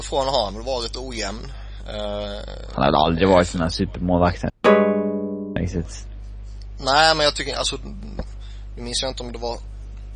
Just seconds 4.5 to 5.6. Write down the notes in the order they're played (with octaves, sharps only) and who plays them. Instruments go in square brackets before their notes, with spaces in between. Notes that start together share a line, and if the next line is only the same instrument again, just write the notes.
[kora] G2 G#3 B4 C#5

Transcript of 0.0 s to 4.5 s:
från har han väl varit ojämn. Uh, han har väl aldrig varit den här supermålvakten